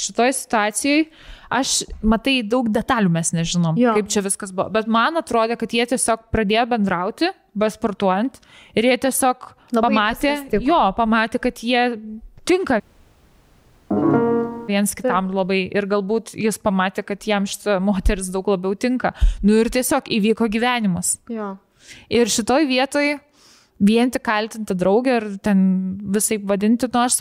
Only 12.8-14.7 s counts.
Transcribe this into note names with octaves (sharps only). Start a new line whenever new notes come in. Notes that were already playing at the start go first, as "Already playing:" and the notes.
G#2
D3
A2
C#3
A#3